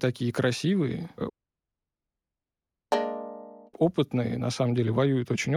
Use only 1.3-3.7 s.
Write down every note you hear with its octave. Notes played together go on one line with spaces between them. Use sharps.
G#3 A#3 D4